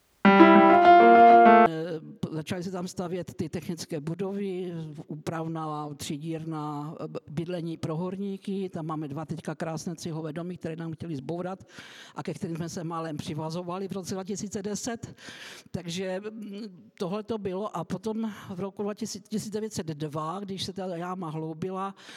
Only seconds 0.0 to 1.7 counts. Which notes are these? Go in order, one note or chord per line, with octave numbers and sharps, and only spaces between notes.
G3
E4
G3
F4
F4
A#3
F4
F4
A3